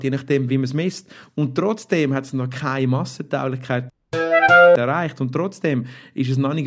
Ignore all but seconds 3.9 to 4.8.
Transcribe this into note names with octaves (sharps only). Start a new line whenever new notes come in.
E3
E5
G5
F3 F5